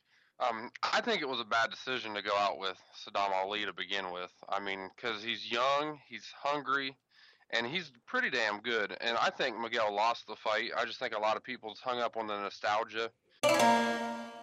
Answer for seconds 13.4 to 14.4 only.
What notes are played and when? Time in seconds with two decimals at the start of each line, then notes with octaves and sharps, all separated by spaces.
13.43 D4
13.49 E4
13.54 C#4
13.59 A#3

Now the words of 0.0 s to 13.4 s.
Um, I think it was a bad decision to go out with Sadam Ali to begin with. I mean, because he's young, he's hungry, and he's pretty damn good. And I think Miguel lost the fight. I just think a lot of people's hung up on the nostalgia